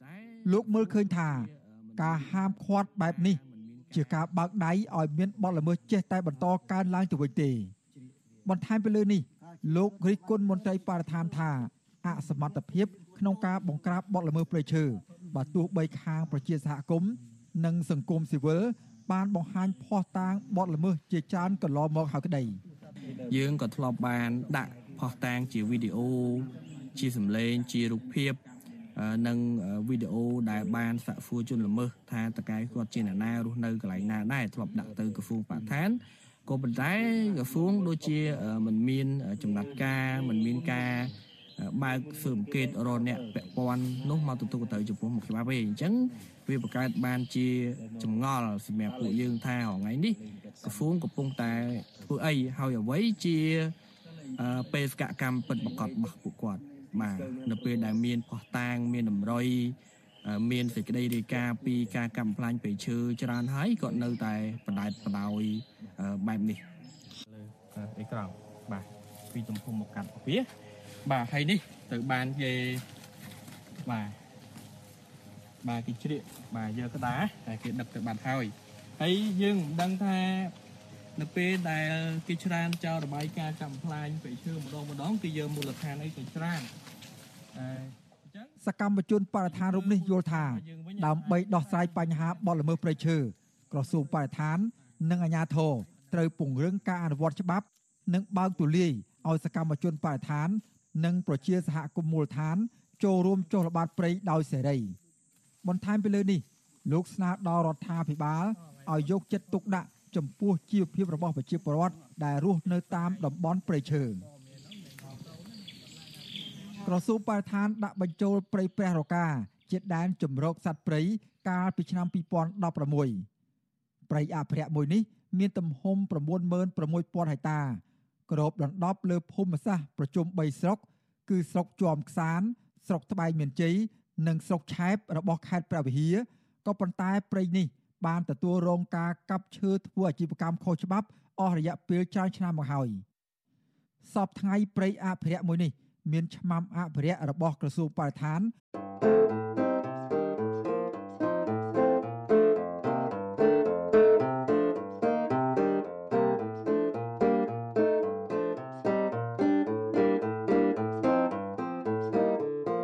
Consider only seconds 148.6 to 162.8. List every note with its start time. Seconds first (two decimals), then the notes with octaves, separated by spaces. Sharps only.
148.74 G2
149.02 D3 F3 A3 C4
149.29 A2
149.57 G3 C4 D#4
149.84 C3
150.11 D#3 G3 D4
150.38 A2
150.65 F3 A#3
150.93 G2
151.20 F3 C4 D#4
151.47 A2
151.74 F3 A3 C4
152.03 A#2
152.29 F3 A3 D4
152.56 F2
152.84 C3 D#3 A#3
153.11 G2
153.38 D#3 A3 D4
153.65 F2
153.93 D3 A3 D#4
154.20 C3
154.48 F3 A3 D4
154.76 G2
155.02 D#3 A#3 D#4
155.30 C3
155.56 D#3 G3 D4
155.84 F2
156.11 C3 G3 A#3
156.39 A2
156.66 F3 A3 D4
156.94 A#2
157.21 G3 A#3 D4
157.48 A#2
157.76 A3 D#4
158.03 G2
158.30 F3 A3 D4
158.57 C3
158.85 G3 C4 D#4
159.12 A#2
159.39 G3 D4
159.67 A2
159.94 G3 A#3 D4
160.22 A2
160.48 G3 A#3 D4
160.76 A2
161.03 F3 C4 D#4
161.31 G2
161.58 F3 C4
161.85 A2
162.13 G3 A#3 D#4
162.40 D3
162.66 F3 A#3